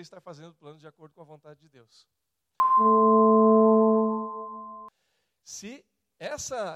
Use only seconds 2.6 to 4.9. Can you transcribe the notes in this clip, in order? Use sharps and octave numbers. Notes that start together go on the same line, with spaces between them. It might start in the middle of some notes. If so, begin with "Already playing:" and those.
Already playing: C6
A3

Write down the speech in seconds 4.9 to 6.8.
Se essa